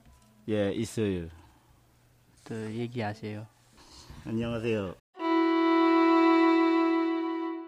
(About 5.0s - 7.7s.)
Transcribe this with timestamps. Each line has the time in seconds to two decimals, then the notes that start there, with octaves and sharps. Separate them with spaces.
5.19 E4 F#4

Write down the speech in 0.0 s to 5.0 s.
예, 있어요. 또 얘기하세요. 안녕하세요.